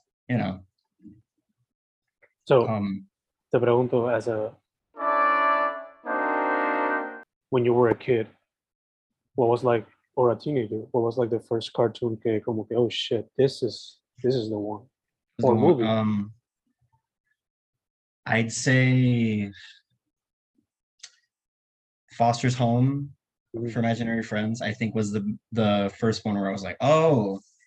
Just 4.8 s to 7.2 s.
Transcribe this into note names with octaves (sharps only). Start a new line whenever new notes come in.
C#4 D4 E4 A4 D5
A#3 C4 D4 D#4 F#4 C5